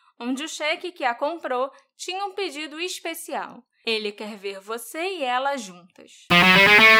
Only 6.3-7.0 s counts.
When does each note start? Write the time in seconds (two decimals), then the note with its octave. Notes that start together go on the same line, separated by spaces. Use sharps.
6.31 F3
6.43 F#3
6.56 G3
6.68 G#3
6.80 A3